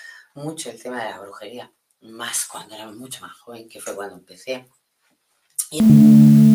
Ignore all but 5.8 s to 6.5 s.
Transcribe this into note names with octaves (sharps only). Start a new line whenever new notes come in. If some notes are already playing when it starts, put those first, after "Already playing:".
Already playing: A3
D3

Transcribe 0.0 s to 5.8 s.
mucho el tema de la brujería, más cuando era mucho más joven, que fue cuando empecé. Y